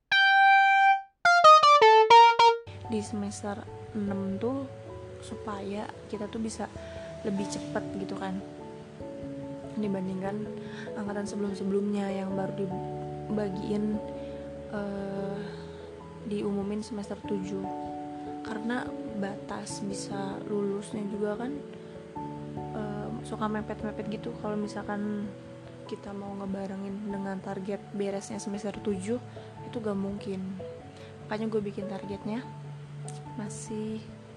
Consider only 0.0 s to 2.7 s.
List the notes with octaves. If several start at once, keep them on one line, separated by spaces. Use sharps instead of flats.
G5
F5
D#5
D5
A4
A#4
A#4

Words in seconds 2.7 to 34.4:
di semester 6 tuh supaya kita tuh bisa lebih cepat gitu kan dibandingkan angkatan sebelum-sebelumnya yang baru dibagiin uh, diumumin semester 7 karena batas bisa lulusnya juga kan suka mepet-mepet gitu. Kalau misalkan kita mau ngebarengin dengan target beresnya semester 7 itu gak mungkin. Makanya gue bikin targetnya masih